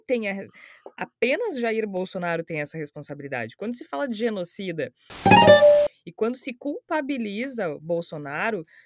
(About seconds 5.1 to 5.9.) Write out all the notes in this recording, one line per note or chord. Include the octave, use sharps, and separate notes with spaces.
G5
G#5
A#5
D#5
D5